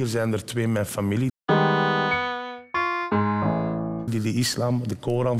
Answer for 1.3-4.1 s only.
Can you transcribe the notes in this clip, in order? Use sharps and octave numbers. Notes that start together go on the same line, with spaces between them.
D#3 G3 G#3 B3
C#7
F4 C#6
G#2 G#3
A1 E3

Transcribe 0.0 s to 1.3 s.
Er zijn er twee in mijn familie